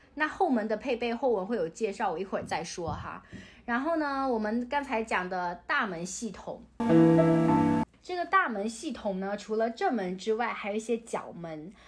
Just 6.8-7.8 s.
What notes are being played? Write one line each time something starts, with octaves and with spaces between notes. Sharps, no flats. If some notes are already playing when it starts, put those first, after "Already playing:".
Already playing: G2 A#3
E3
E4
G2